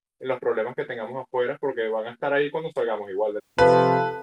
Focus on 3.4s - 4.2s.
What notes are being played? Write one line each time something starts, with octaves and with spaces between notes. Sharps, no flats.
C3 F3 A4 B4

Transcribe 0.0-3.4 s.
en los problemas que tengamos afuera, porque van a estar ahí cuando salgamos igual de